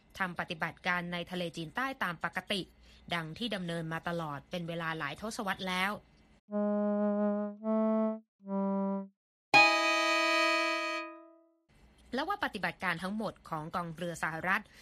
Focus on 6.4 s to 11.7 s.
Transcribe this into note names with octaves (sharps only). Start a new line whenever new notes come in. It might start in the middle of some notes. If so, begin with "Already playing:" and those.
G#3
A3
G3
E4 D#5 G#5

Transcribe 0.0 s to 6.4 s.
ทำปฏิบัติการในทะเลจีนใต้ตามปกติดังที่ดำเนินมาตลอดเป็นเวลาหลายทศวรรษแล้ว